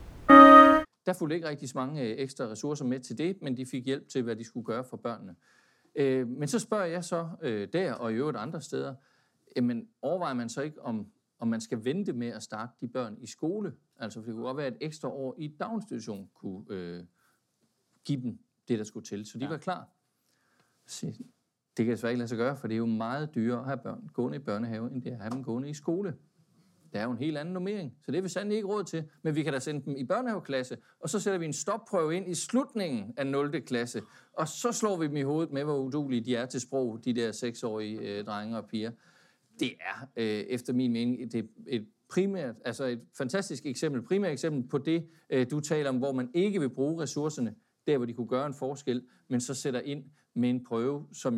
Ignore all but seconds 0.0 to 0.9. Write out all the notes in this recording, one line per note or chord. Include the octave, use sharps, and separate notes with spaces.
C#4 D#4 D#5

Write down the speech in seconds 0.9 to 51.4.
der fulgte ikke rigtig så mange øh, ekstra ressourcer med til det, men de fik hjælp til, hvad de skulle gøre for børnene. Øh, men så spørger jeg så øh, der og i øvrigt andre steder, jamen overvejer man så ikke, om om man skal vente med at starte de børn i skole. Altså, for det kunne godt være, at et ekstra år i daginstitution kunne øh, give dem det, der skulle til. Så de ja. var klar. Så, det kan desværre ikke lade sig gøre, for det er jo meget dyrere at have børn gående i børnehave, end det er at have dem gående i skole. Der er jo en helt anden nummering, så det er vi sandelig ikke råd til. Men vi kan da sende dem i børnehaveklasse, og så sætter vi en stopprøve ind i slutningen af 0. klasse, og så slår vi dem i hovedet med, hvor udulige de er til sprog, de der seksårige øh, drenge og piger det er øh, efter min mening det et primært, altså et fantastisk eksempel, primært eksempel på det, øh, du taler om, hvor man ikke vil bruge ressourcerne der, hvor de kunne gøre en forskel, men så sætter ind med en prøve, som